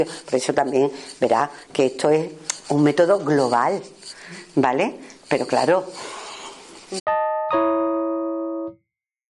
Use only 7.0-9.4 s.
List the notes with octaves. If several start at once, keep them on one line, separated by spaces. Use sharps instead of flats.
D#5 A5
E4 C#5 A#5 D#6